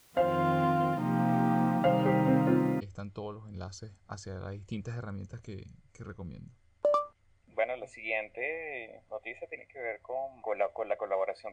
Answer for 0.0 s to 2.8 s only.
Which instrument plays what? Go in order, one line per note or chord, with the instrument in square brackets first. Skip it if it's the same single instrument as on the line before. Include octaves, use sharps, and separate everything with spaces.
[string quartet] F2 D#3 C4 F4 [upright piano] C5 F5
[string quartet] C3 F3 A#3 D#4 G4
[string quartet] C3 D#3 G3 D#4 [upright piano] C5 F5
[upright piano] G4 C5
C4
C4 F4